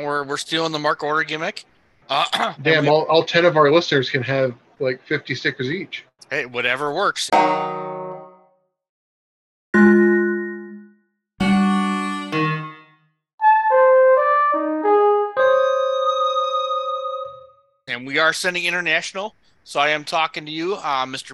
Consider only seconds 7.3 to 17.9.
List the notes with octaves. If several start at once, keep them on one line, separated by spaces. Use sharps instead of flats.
D#3 F#3
G#3 F4 F#6 A#6
G3 D4 F#4
D#3
A5
C5
D5
D#4
G#4
C5 C#5 D#6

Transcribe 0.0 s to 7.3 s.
we're we're stealing the mark order gimmick. Uh, Damn, we- all, all ten of our listeners can have like fifty stickers each. Hey, whatever works.